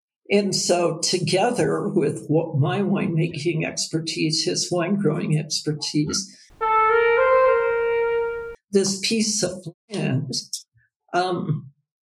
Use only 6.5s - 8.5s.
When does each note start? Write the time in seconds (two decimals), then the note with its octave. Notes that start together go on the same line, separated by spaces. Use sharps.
6.61 A4
6.90 A#4
7.18 C5
7.47 A#4